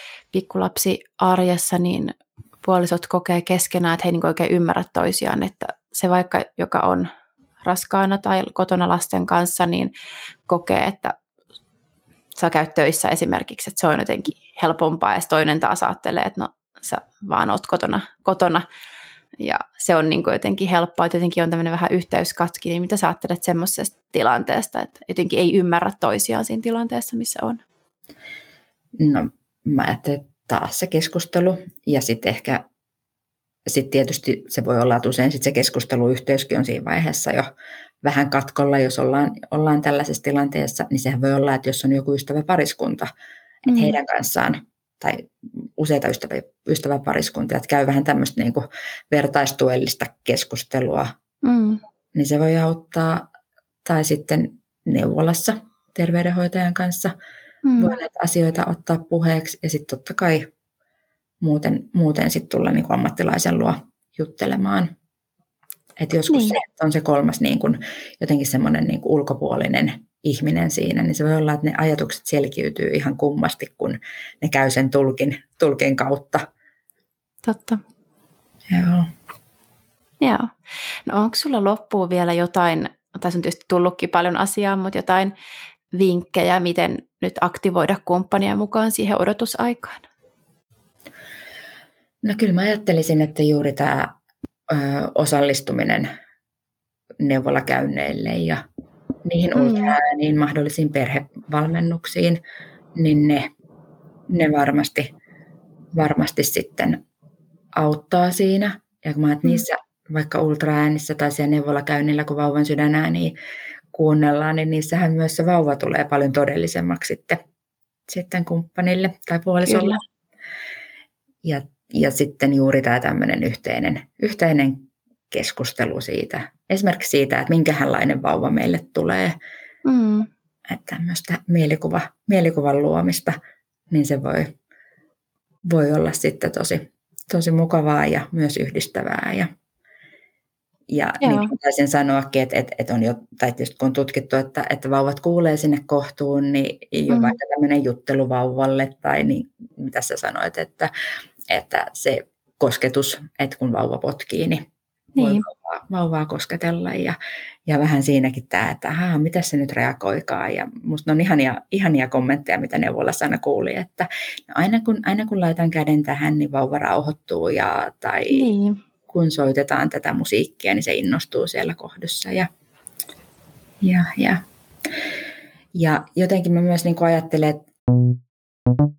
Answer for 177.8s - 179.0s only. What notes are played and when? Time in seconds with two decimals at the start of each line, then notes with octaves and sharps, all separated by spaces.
177.88 B2
178.66 B2
178.79 D3